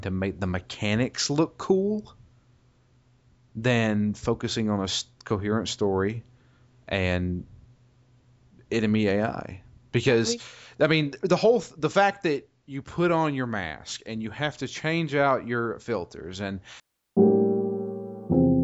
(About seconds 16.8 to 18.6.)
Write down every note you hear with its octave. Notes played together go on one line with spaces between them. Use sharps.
A2 G3 A#3 D4 G4
E2 C3 F3 C4